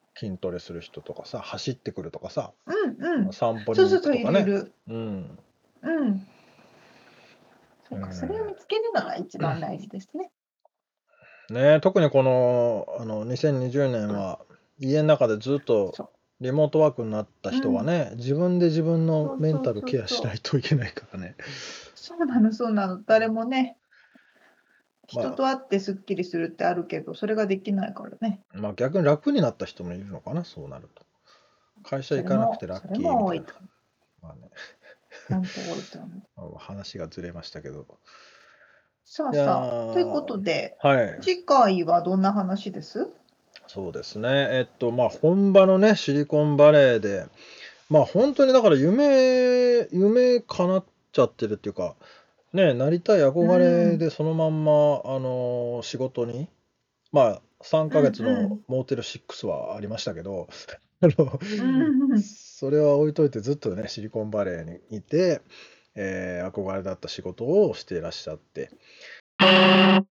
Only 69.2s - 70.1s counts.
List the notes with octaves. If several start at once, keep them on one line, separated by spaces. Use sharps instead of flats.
G3 F#4 C#5